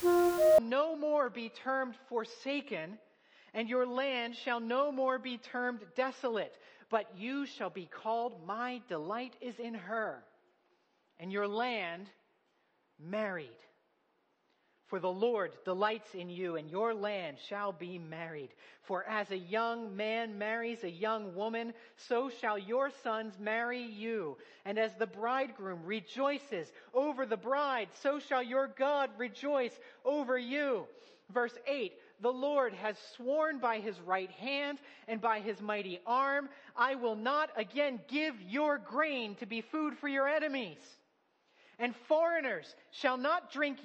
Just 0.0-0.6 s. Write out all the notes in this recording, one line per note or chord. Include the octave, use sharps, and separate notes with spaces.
F4
D#5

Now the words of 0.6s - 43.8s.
no more be termed forsaken and your land shall no more be termed desolate, but you shall be called my delight is in her and your land married. For the Lord delights in you and your land shall be married. For as a young man marries a young woman, so shall your sons marry you. And as the bridegroom rejoices over the bride, so shall your God rejoice over you. Verse 8, the Lord has sworn by his right hand and by his mighty arm, I will not again give your grain to be food for your enemies. And foreigners shall not drink